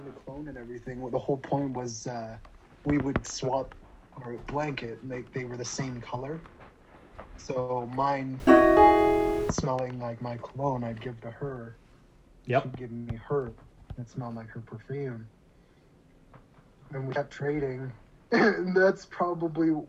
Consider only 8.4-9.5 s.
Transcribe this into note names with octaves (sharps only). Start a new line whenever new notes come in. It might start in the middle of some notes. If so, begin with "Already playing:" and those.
E4 F#4 D#5
G#4